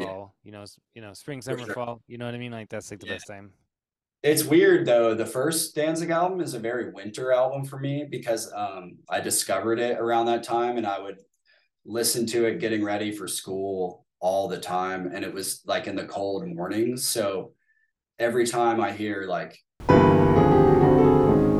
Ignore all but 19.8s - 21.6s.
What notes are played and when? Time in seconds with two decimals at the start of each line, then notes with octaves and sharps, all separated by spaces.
19.89 G1 G2 E3 G3 A#3 B4
20.35 F1 D#2 D3 F3 G#4
20.51 G4
20.67 F#4
20.81 G#1 G2 D3 G3 C4 F#4
20.98 A4
21.04 G#4
21.27 G#2 D#3 G#3 C#4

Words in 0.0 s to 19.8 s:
fall. You know, you know, spring, summer, sure. fall. You know what I mean? Like that's like the Yeah. best time. It's weird though. The first Danzig album is a very winter album for me because um, I discovered it around that time and I would listen to it getting ready for school all the time. And it was like in the cold mornings. So every time I hear like